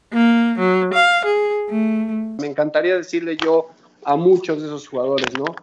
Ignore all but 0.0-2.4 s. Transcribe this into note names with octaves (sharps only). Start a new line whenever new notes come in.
A#3
F#3
F5
G#4
A3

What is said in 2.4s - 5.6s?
Me encantaría decirle yo a muchos de esos jugadores, ¿no?